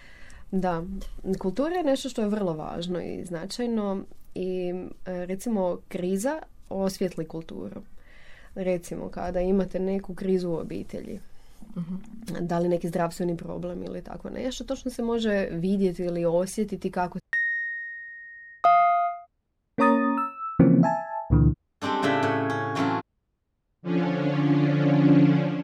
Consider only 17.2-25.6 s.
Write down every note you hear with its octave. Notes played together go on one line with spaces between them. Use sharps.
A#6
F5 D#6
A#3 C#4 C#5 A#5 D#6 A6
E6
C#3 E3 F3 A#3 C4 C#4
E5 G#5 A5
C#2 A#2 D3 E3
G3 G#3 C4 D4 A4
A2 C#3 D4 E5 G5
A2 B4 C#5
C#4
E3 F#3 A3 C4 C#4 F4
D3 F3 C#4 D4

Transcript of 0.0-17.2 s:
Da, kultura je nešto što je vrlo važno i značajno i e, recimo kriza osvjetli kulturu. Recimo kada imate neku krizu u obitelji, da li neki zdravstveni problem ili tako nešto, točno se može vidjeti ili osjetiti kako